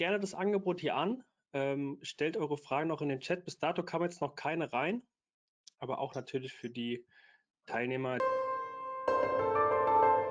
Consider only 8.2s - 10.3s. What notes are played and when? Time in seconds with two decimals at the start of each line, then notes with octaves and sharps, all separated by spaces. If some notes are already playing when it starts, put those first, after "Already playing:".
Already playing: C5 C6
9.08 C5 C6
9.23 C5 C6
9.39 A4 A5
9.55 D5 D6
9.71 C5 C6
9.87 A4 A5
10.02 C5 C6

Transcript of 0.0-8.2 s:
gerne das Angebot hier an, ähm, stellt eure Fragen noch in den Chat. Bis dato kam jetzt noch keine rein, aber auch natürlich für die Teilnehmer,